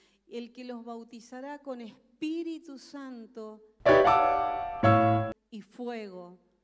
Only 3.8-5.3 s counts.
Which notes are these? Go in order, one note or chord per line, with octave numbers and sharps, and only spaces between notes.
D#4 G4 B4 C#5 D5 E5
F5 F#5 A5 D6 E6
A2 C#5 F5 E6